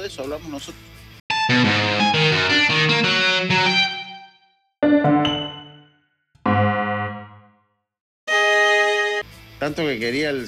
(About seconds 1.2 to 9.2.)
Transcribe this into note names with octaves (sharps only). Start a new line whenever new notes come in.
A5
B2
G#2
G#5
D#3
F#2
D4
D#3
A#3
F#3
F#3
G5
D4
D3
F#7
G#2
G#4 D#5